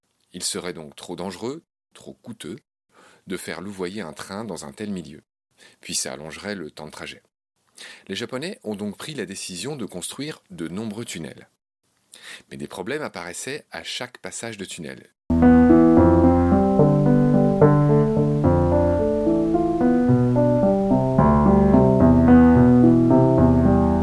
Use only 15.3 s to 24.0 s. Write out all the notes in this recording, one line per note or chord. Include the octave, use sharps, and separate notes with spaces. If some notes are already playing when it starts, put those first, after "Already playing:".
Already playing: E2
B3
E3
F2
C4
G3
D3
B3
G3
D3
A3
D3
F2
D4
A3
E3
F4
B3
B2
D4
G3
C3
D2
G3
C3
E2
B3
B2
E3
C3
E2
G3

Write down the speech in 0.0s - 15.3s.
Il serait donc trop dangereux, trop coûteux, de faire louvoyer un train dans un tel milieu, puis ça allongerait le temps de trajet. Les Japonais ont donc pris la décision de construire de nombreux tunnels. Mais des problèmes apparaissaient à chaque passage de tunnel.